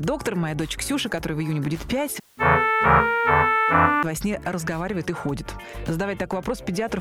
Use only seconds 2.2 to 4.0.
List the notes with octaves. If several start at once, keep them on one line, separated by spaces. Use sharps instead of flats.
E2 C#3 E3 A4
D2 C#3 E3 A#4
E2 D3 A4
F2 E3 D4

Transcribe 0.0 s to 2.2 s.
доктор. Моя дочь Ксюша, которой в июне будет 5,